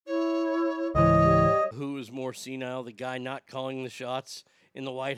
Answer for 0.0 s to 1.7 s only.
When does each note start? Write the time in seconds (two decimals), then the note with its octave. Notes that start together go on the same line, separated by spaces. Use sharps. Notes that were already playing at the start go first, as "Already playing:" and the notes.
0.07 E4 C#5
0.95 C#2 G#2 E3 C#5 D#5
1.20 G3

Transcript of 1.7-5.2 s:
who is more senile the guy not calling the shots in the White